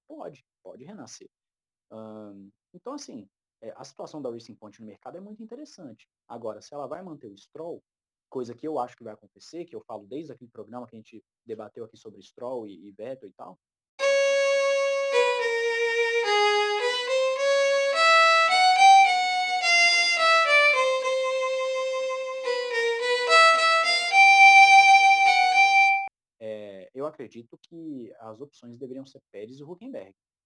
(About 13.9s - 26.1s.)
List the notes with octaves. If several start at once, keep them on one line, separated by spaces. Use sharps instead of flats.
C#5
B4
A#4
G#4
B4
C5
C#5
E5
F#5
G5
F#5
F5
E5
D5
C5
C5
B4
A#4
B4
E5
E5
F5
G5
F#5
G5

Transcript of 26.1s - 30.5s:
é, eu acredito que as opções deveriam ser Pérez e Huckenberg.